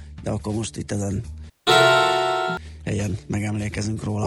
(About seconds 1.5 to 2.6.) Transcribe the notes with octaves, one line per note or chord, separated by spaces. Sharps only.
F4 F#4 A4 A#4 E5 F5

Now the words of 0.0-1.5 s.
de akkor most itt ezen